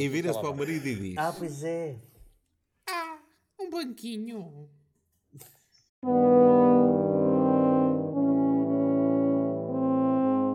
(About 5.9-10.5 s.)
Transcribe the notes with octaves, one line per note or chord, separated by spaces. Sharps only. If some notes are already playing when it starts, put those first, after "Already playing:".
G2 D#3 G3 B3
C4
A2 E3 G3 C#4
C#4
C4
G#2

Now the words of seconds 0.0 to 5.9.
e vira-se para o marido e diz: Ah, pois é. Ah, um banquinho.